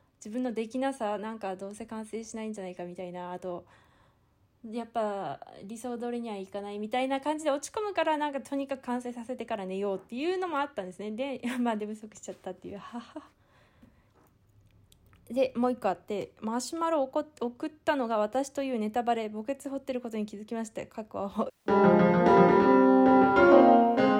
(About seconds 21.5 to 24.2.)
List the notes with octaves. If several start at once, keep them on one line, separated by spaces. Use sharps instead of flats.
G3 G#3
F3
F3
F3 A#3
G3
F3
G3
G3 C4
G3
G3
C#4 F4
A#3 C4 D#4
G#3 C4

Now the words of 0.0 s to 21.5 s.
自分のできなさなんかどうせ完成しないんじゃないかみたいなあとやっぱ理想通りにはいかないみたいな感じで落ち込むからなんかとにかく完成させてから寝ようっていうのもあったんですね。で まあ寝不足しちゃったっていうははでもう一個あってマシュマロを送ったのが私というネタバレ墓穴掘ってることに気づきました過去は。